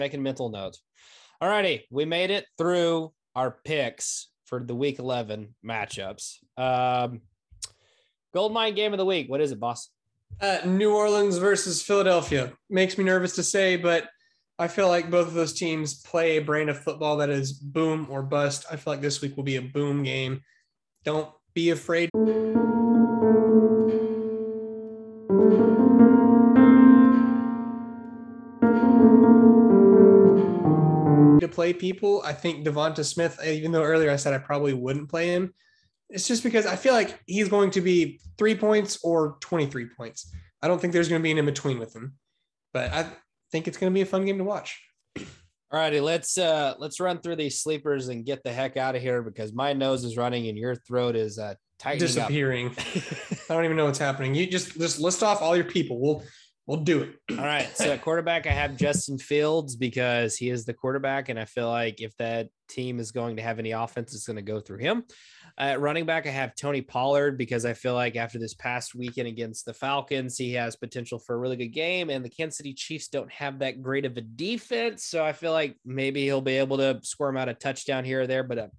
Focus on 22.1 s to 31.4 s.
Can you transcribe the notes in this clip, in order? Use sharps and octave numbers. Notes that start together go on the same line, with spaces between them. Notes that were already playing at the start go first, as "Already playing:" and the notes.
A3
A#3
A#3
A3
A3
G3
A3
A#3
C4
A#3
C4
A#3
A#3
C4
A3
A#3
A#3
A3
G3
A3
G3
F3
D#3
D3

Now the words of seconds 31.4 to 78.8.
to play people. I think Devonta Smith, even though earlier I said I probably wouldn't play him, it's just because I feel like he's going to be three points or 23 points. I don't think there's going to be an in between with him, but I think it's going to be a fun game to watch. All righty, let's uh let's run through these sleepers and get the heck out of here because my nose is running and your throat is uh tightening up. Disappearing. I don't even know what's happening. You just just list off all your people. We'll we'll do it. All right. So at quarterback, I have Justin Fields because he is the quarterback. And I feel like if that team is going to have any offense, it's going to go through him. At running back, I have Tony Pollard because I feel like after this past weekend against the Falcons, he has potential for a really good game. And the Kansas City Chiefs don't have that great of a defense. So I feel like maybe he'll be able to squirm out a touchdown here or there. But uh,